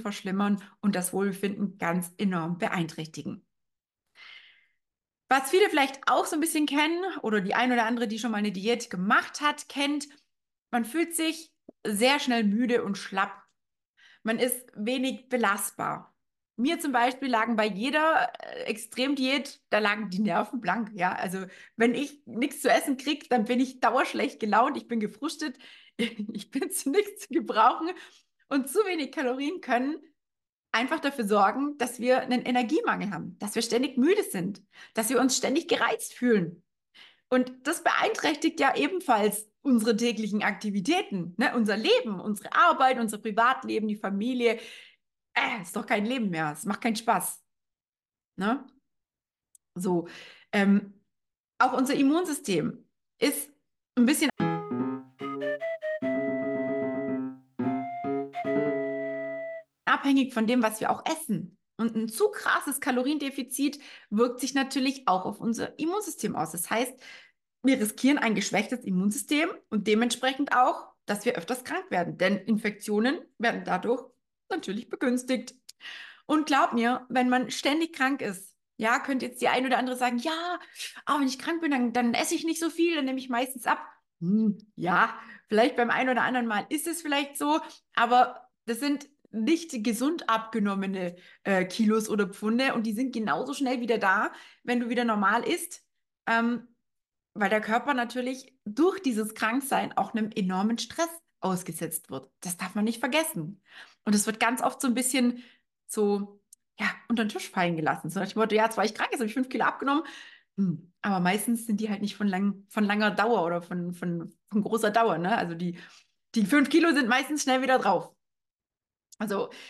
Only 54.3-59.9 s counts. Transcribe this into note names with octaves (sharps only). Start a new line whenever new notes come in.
E3 G#4
B2
C3
C#3 G#4
D5
E5
D#5
C3 E5
C#3
C3
C#3
C3
C#3
C3
C#3
C3
B2
C3 F5
C#3
F5
C#3 E5
D3
C#3